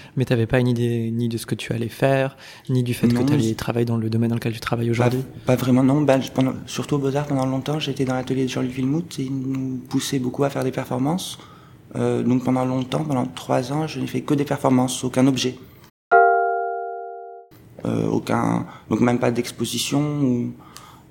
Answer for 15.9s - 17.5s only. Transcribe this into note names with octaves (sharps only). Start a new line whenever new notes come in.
G4 A#4 F5 G5 F6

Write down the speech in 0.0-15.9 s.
mais tu n'avais pas une idée ni de ce que tu allais faire, ni du fait que tu allais travailler dans le domaine dans lequel tu travailles aujourd'hui. Pas, vraiment non, ben, surtout aux Beaux-Arts pendant longtemps, j'étais dans l'atelier de Jean-Luc Villemout et il nous poussait beaucoup à faire des performances donc pendant longtemps, pendant trois ans, je n'ai fait que des performances, aucun objet,